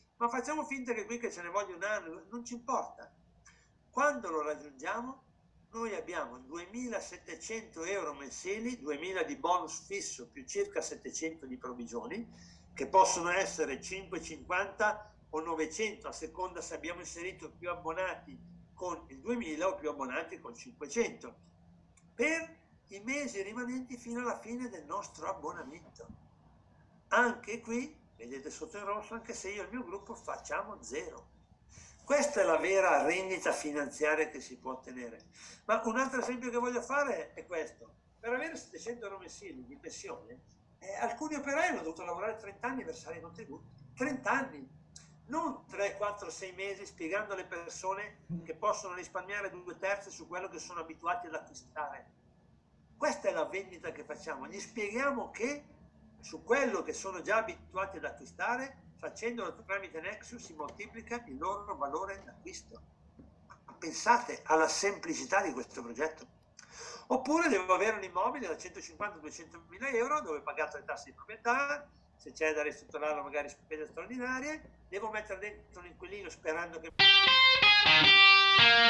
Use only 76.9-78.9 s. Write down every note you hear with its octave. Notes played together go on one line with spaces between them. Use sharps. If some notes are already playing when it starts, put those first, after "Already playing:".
G4
C5
G#4
D#3
G4
A#3